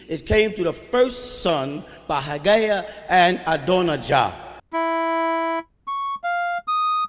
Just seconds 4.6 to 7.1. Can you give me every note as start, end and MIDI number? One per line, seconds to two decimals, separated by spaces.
4.73 5.59 64
5.88 6.15 85
6.24 6.58 77
6.68 7.04 87